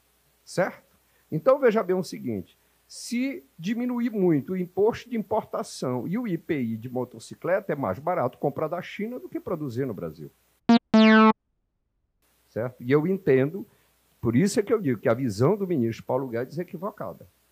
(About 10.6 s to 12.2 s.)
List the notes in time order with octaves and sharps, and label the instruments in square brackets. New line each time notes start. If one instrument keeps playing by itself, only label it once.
[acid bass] A#3
A3